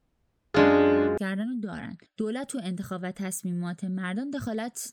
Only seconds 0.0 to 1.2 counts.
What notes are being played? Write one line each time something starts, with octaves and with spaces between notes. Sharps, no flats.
F#2 G#3 D4 F4 G#4